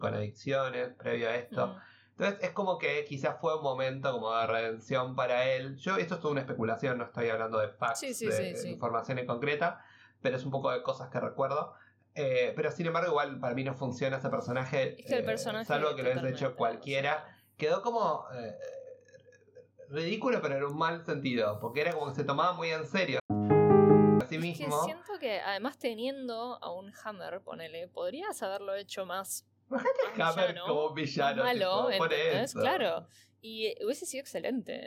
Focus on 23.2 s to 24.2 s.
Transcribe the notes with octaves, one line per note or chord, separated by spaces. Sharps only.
G#2
D#3 G#3 G#4
G#2 G4
D#3 G#3 G#4